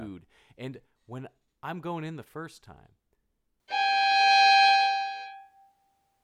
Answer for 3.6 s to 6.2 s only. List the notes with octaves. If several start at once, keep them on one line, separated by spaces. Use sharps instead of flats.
G5 G#5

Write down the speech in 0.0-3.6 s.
food. And when I'm going in the first time,